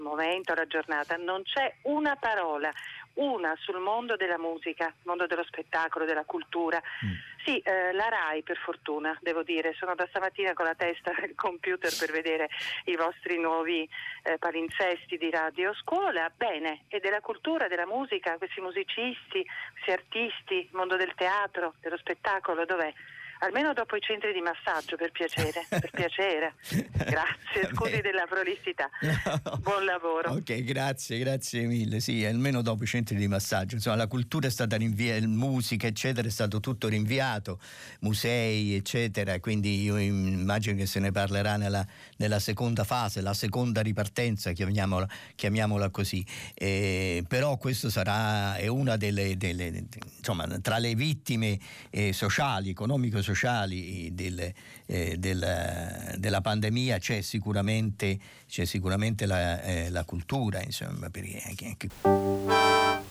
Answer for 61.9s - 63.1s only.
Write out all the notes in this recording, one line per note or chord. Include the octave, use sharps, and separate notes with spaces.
G2 D4 G4
A3 D#4 A4 G5 B5 E6